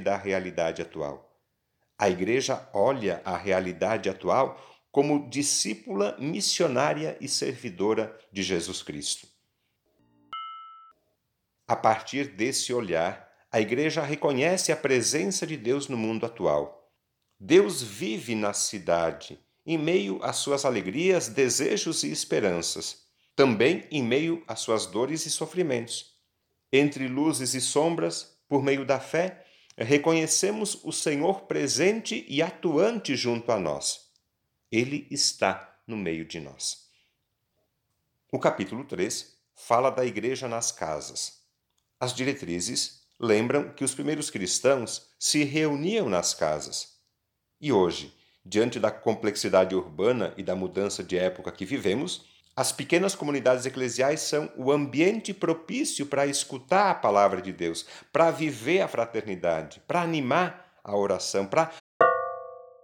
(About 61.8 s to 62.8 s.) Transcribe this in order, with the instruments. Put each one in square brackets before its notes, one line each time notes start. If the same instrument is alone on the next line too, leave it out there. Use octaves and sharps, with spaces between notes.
[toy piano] B4 C5 E5 F5 C#6 D6